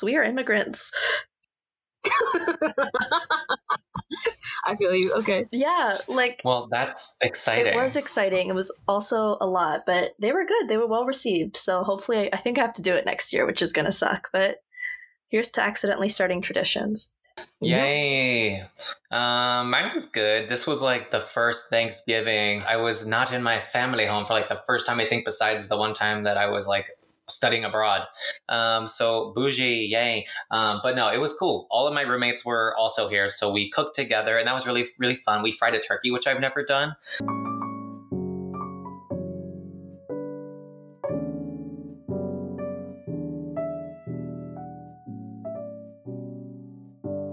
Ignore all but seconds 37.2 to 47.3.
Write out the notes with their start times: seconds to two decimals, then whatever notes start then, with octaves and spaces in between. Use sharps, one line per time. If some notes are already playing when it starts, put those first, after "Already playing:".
Already playing: A2 G3 C#4
37.28 C#6
37.45 D6
37.62 C#6
38.11 F#2 C#3 F#3
38.54 D6
38.61 C#6
38.85 B5
39.10 F#2 C#3 E3 G3 C#5
40.09 D3 G3 D4 B4
41.04 C#5
41.08 E2 D3 A3 C#4 D5
42.08 F#2 C#3 G3 B3
42.58 D5
43.07 E2 D3 G3 D4
43.56 E5
44.07 E2 B2 G3 D4
44.56 F#5
45.06 A2 F#3 C#4
45.45 E5
45.55 D5
46.05 B2 G3 C#4
47.04 G2 D3 G3 D4